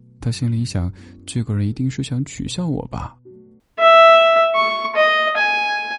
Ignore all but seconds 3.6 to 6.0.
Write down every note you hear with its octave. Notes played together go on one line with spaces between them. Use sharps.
E5
C#6
D#5
G#5